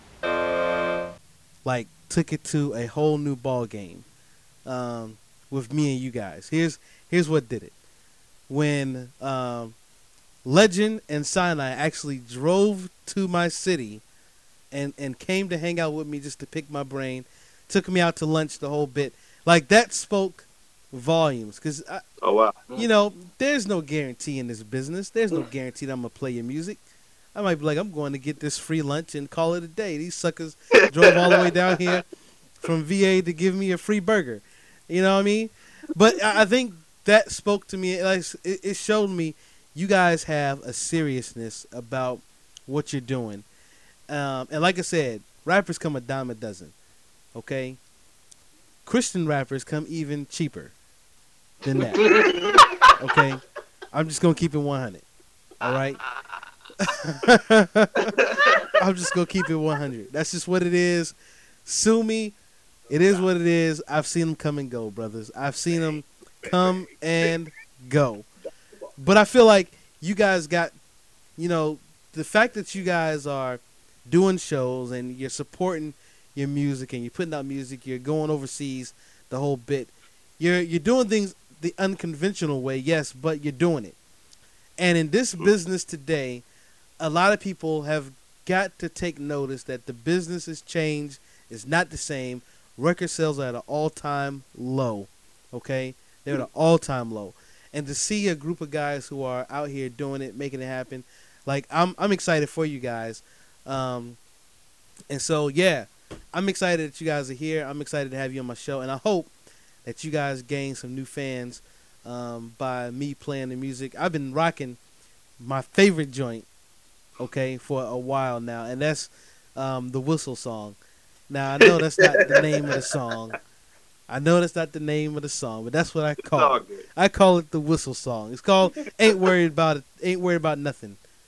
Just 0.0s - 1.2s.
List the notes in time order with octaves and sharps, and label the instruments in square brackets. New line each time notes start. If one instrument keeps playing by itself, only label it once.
[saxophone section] F2 F3 C5 D5 D#5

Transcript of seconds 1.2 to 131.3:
like, took it to a whole new ball game, um, with me and you guys. Here's here's what did it. When um, Legend and Sinai actually drove to my city, and and came to hang out with me just to pick my brain, took me out to lunch the whole bit. Like that spoke volumes because Oh wow. you know there's no guarantee in this business there's no mm. guarantee that i'm gonna play your music I might be like, I'm going to get this free lunch and call it a day. These suckers drove all the way down here from VA to give me a free burger. You know what I mean? But I I think that spoke to me. Like it, it showed me you guys have a seriousness about what you're doing. Um, and like I said, rappers come a dime a dozen. Okay, Christian rappers come even cheaper than that. Okay, I'm just gonna keep it 100. All right. I'm just gonna keep it 100. That's just what it is. Sue me. It is what it is. I've seen them come and go, brothers. I've seen them come and go. But I feel like you guys got, you know, the fact that you guys are doing shows and you're supporting your music and you're putting out music, you're going overseas, the whole bit. You're you're doing things the unconventional way, yes, but you're doing it. And in this business today, a lot of people have got to take notice that the business has changed. It's not the same. Record sales are at an all-time low. Okay, they're at an hmm. all-time low. And to see a group of guys who are out here doing it, making it happen, like I'm, I'm excited for you guys. Um, and so yeah, I'm excited that you guys are here. I'm excited to have you on my show, and I hope that you guys gain some new fans um, by me playing the music. I've been rocking my favorite joint, okay, for a while now, and that's um, the whistle song. Now I know that's not the name of the song. I know that's not the name of the song, but that's what I call it. I call it the whistle song. It's called "Ain't Worried About It." Ain't worried about nothing.